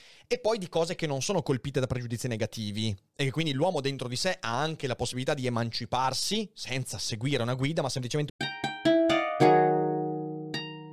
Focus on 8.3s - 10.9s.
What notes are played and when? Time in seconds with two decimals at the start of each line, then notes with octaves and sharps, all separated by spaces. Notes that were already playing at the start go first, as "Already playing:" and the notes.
8.41 G5 A#5
8.64 G5
8.85 E4
9.09 D5 D#5 F5 F#5
9.40 D#3 F#3 F#4 G#4
10.54 A#5